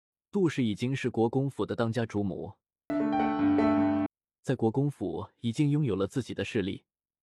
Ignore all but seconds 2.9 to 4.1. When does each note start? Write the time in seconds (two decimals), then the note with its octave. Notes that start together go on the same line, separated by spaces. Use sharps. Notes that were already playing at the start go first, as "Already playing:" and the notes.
Already playing: D3 E5
3.00 A3
3.13 G5
3.19 A3 F#5
3.39 G2
3.58 A3 E5
3.77 G2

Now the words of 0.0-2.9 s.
杜氏已经是国公府的当家主母，